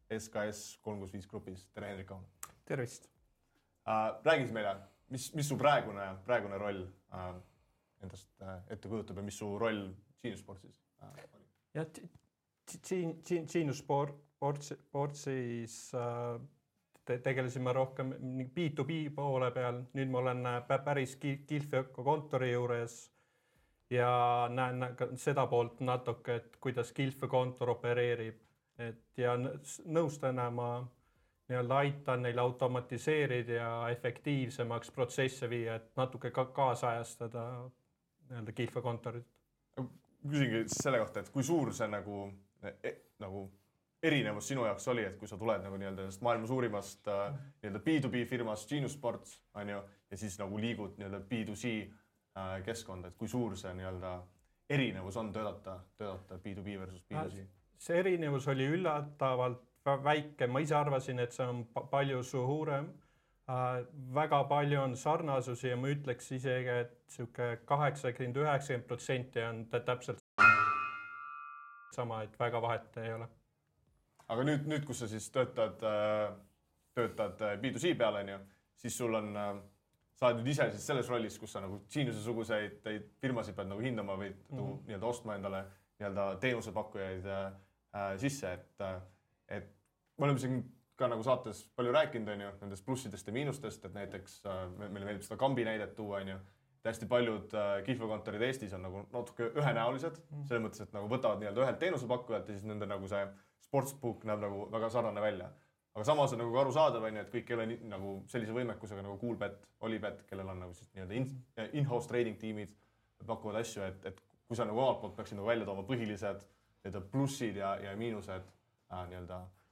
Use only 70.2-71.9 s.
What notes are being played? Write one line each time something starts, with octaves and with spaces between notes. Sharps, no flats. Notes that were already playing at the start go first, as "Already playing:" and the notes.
D6 E6 F6 C7 D#7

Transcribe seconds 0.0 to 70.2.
SKS kolm kuus viis grupis. tere, Hendrik Aun. tervist äh,. Räägi siis meile, mis, mis su praegune, praegune roll äh, endast äh, ette kujutab ja mis su roll Genius Sportsis äh, oli? jah, Genius Sport, Sportsis äh, te tegelesime rohkem B2B poole peal, nüüd ma olen äh, päris Gilfi kontori juures ja näen ka seda poolt natuke, et kuidas Gilfi kontor opereerib, et ja nõustajana ma nii-öelda aitan neil automatiseerida ja efektiivsemaks protsesse viia, et natuke ka kaasajastada nii-öelda kihlveokontorit. küsingi selle kohta, et kui suur see nagu e,, nagu erinevus sinu jaoks oli, et kui sa tuled nagu nii-öelda sellest maailma suurimast äh, nii-öelda B2B firmast Genius Sports on ju, ja siis nagu liigud nii-öelda B2C äh, keskkonda, et kui suur see nii-öelda erinevus on töötada, töötada B2B versus B2C? see erinevus oli üllatavalt väike, ma ise arvasin, et see on palju suurem äh,. väga palju on sarnasusi ja ma ütleks isegi, et sihuke kaheksakümmend, üheksakümmend protsenti on täpselt